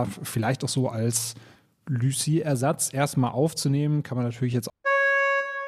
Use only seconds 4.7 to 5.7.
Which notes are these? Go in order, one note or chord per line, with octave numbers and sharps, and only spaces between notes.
C#5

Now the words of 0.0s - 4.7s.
vielleicht auch so als Lucie-Ersatz erstmal aufzunehmen, kann man natürlich jetzt